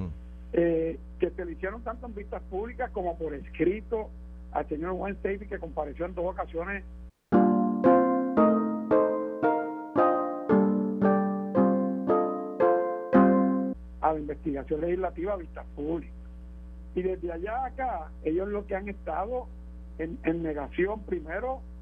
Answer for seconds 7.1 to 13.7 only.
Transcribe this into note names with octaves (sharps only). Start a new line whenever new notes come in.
G3 A#3 D4 F4
C4 F4 C5
A3 D#4 A#4 D#5
D#4 A4 C5
D#4 A#4 F5
D4 F4 C5 D#5 G5
G3 A#3 D4 A4
G3 D4 A4 D5 G5
G3 C4 F4 C5
D4 F4 A4 D#5
F4 A4 C5
G3 C4 F4 C5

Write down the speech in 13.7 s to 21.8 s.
a la investigación legislativa a vistas públicas. Y desde allá acá, ellos lo que han estado en, negación primero